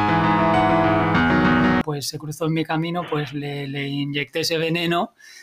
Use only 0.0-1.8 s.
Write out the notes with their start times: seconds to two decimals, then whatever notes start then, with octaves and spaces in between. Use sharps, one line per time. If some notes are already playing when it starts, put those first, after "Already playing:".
Already playing: G#2 G#5
0.08 E3
0.24 G#2
0.38 E3
0.54 G#2 F#5
0.69 E3
0.84 G#2
1.00 E3
1.15 E2
1.30 D#3 F#3
1.44 E2
1.60 D#3 F#3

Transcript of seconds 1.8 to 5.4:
pues se cruzó en mi camino, pues le, le, inyecté ese veneno